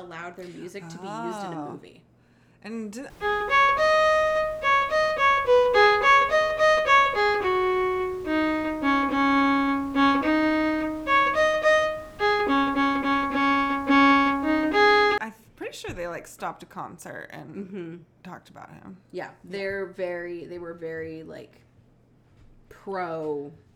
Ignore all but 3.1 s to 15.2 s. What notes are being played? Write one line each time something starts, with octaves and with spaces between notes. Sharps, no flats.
G#4
C#5
D#5
C#5
D#5
C#5
B4
G#4
C#5
D#5
D#5
C#5
G#4
F#4
D#4
C#4
C#4
C#4
D#4
C#5
D#5
D#5
G#4
C#4
C#4
C#4
C#4
C#4
D#4
G#4